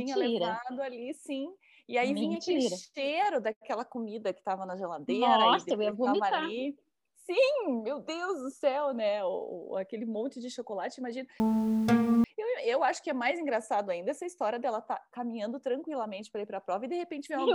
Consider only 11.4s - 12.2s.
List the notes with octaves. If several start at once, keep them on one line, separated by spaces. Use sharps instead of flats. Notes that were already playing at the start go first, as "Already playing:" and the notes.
Already playing: A3
A#3